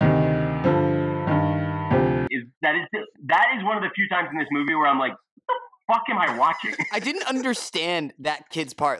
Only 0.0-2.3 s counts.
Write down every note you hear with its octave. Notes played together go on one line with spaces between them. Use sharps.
D2 C3 D#3 D#4
G2 D3 F3
G2 D#3
D2 C3 F3 G4